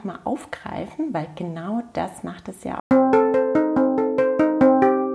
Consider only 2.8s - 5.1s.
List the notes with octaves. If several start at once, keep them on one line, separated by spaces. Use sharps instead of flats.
C4
A4
C5
D#4
C4
A4
C5
D#4
C4
G4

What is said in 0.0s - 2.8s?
mal aufgreifen, weil genau das macht es ja